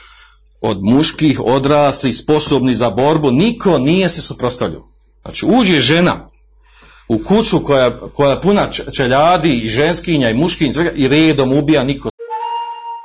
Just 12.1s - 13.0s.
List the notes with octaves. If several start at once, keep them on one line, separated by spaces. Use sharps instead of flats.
A#4
A5
A#5